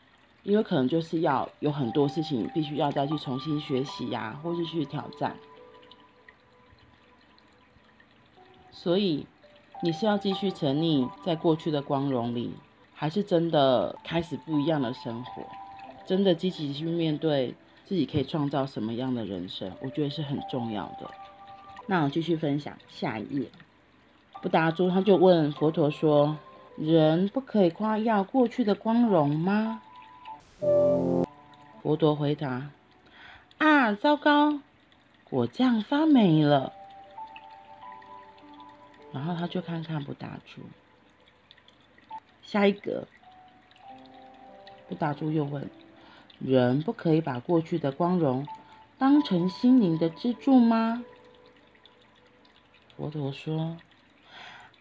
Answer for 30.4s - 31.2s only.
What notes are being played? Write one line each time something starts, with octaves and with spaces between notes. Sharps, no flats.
F2 C3 F3 D5